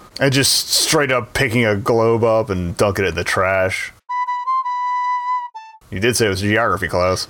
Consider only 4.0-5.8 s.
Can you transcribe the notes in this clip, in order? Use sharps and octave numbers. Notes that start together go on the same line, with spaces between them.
B5
B5
C6
B5
A5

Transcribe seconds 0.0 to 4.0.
and just straight up picking a globe up and dunking it in the trash.